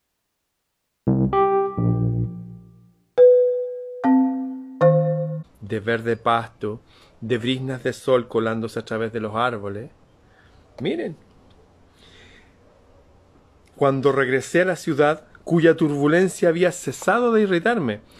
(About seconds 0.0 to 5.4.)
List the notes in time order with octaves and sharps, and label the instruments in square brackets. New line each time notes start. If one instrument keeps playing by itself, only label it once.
[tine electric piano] C2
G4
A#1
[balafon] B4
C4 F5
D#3 C5 F5